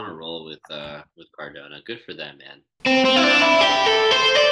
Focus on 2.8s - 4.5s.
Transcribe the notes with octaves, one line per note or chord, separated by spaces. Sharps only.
C4
C4
E4
D4
E4
G4
A4
C5
D5